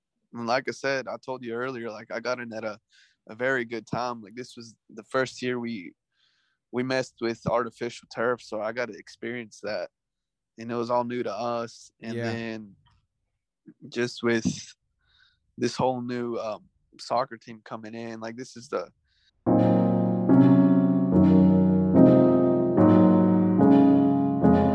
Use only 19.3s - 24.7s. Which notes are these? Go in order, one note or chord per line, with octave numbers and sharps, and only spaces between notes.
A#2 F#3 C4 D#4
C3 F#3 C#4
F#2 D#3 F#3
C3 F3 G#3 C4 D#4
G#2 F#3 A#3
C#3 G#3 C#4
F2 C#3 G#3 C#4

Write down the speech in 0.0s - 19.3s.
like I said, I told you earlier, like I got in at a a very good time. Like this was the first year we we messed with artificial turf, so I got to experience that, and it was all new to us. And Yeah. then just with this whole new um, soccer team coming in, like this is the